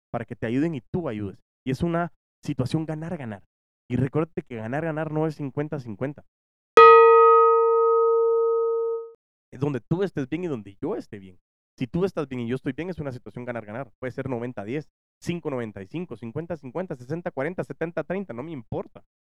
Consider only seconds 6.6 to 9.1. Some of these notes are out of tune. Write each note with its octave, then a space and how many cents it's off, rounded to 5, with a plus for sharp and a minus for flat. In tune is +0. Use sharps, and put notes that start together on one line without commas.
A#4 -30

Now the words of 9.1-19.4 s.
Es donde tú estés bien y donde yo esté bien. Si tú estás bien y yo estoy bien, es una situación ganar-ganar. Puede ser 90-10, 5-95, 50-50, 60-40, 70-30, no me importa.